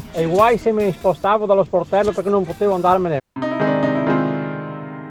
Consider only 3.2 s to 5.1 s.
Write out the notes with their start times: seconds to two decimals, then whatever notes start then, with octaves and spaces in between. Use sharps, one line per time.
3.36 C3
3.42 D#4
3.51 E4
3.60 D#3 G#3 C4 D#4
3.67 D4
3.83 C3 D#4
3.95 E4
4.06 D#3 G#3 C4 F4